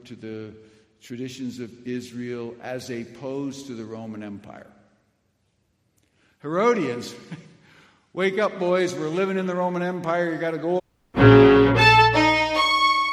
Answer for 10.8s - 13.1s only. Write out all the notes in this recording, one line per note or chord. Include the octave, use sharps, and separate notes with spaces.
A#1 C#3 F#3
A4 A5
D#4
C#6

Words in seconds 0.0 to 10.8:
to the traditions of Israel as opposed to the Roman Empire. Herodians, wake up, boys, we're living in the Roman Empire, you got to go